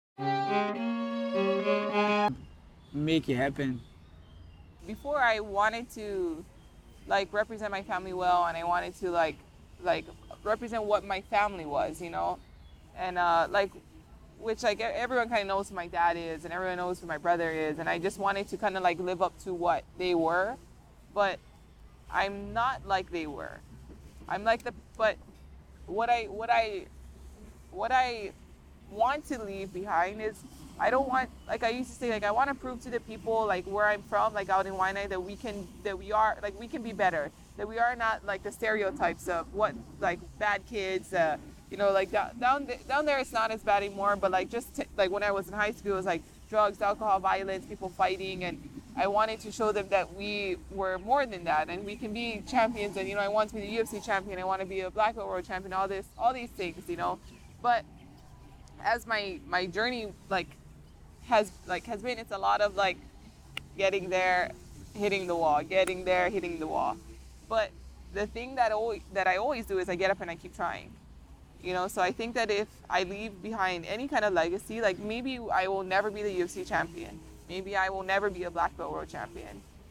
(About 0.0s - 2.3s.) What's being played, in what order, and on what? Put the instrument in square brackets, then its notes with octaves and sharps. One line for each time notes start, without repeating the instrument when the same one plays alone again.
[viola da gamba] C#3 [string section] G4
[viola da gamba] G#3
[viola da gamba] A#3 [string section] C#5
[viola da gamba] G3
G#3
[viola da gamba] G#3 [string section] G#5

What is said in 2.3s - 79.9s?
to make it happen. Before I wanted to like represent my family well and I wanted to like like represent what my family was, you know. And uh like which like everyone kind of knows who my dad is and everyone knows who my brother is and I just wanted to kind of like live up to what they were. But I'm not like they were. I'm like the but what I what I what I want to leave behind is I don't want like I used to say like I want to prove to the people like where I'm from like out in Waianae that we can that we are like we can be better. That we are not like the stereotypes of what like bad kids uh, you know like down down, down there it's not as bad anymore but like just t- like when I was in high school it was like drugs alcohol violence people fighting and I wanted to show them that we were more than that and we can be champions and you know I want to be the UFC champion I want to be a black belt world champion all this all these things you know. But as my my journey like has like has been it's a lot of like getting there hitting the wall getting there hitting the wall. But the thing that always that I always do is I get up and I keep trying you know. So I think that if I leave behind any kind of legacy like maybe I will never be the UFC champion maybe I will never be a black belt world champion.